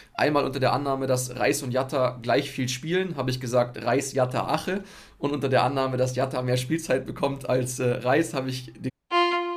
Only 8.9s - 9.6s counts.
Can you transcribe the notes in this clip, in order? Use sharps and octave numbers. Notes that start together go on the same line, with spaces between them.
F4